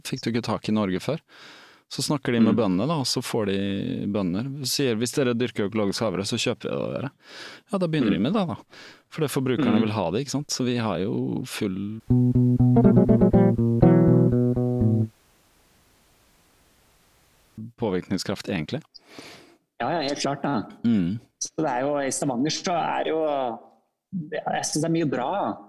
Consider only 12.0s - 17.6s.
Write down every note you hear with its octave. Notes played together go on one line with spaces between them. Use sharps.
B2
B2
B2
A#3
A#2 G3 A3
F#3 G#3
A#2 G3 A3
F#3 G#3
A#2 F3 G3
A#2
B2 E3 F#3
B2
B2
B2
A2